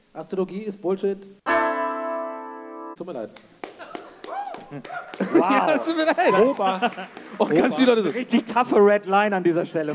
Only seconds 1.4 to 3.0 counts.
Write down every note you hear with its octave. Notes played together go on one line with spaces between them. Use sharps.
C4 D4 E4 A4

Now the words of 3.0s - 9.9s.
Tut mir leid. Wow. ja, tut mir leid. Auch ganz viele Leute so. Richtig toughe Red Line an dieser Stelle.